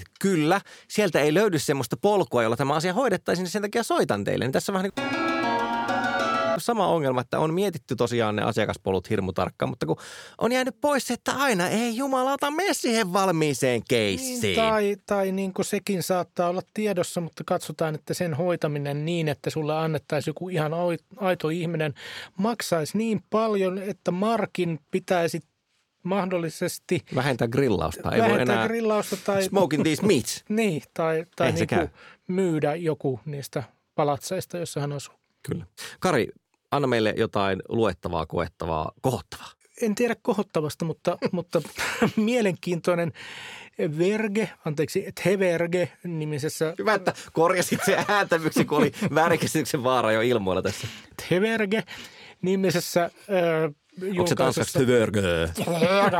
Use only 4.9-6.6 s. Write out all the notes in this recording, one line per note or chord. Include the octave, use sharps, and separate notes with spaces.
C#4 G#5
E4
C#4
A#3
A#3
A#2
C#4 F#5
A#3 F#5
A#3 E5
C#4